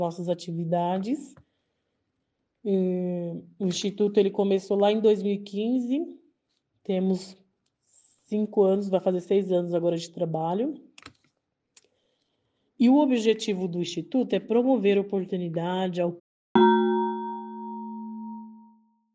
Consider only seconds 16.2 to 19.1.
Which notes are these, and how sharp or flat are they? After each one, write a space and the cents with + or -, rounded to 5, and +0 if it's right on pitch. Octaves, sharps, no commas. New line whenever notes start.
A3 +0 A#5 +5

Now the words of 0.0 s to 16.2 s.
nossas atividades. O instituto ele começou lá em 2015. Temos cinco anos, vai fazer seis anos agora de trabalho. E o objetivo do Instituto é promover oportunidade,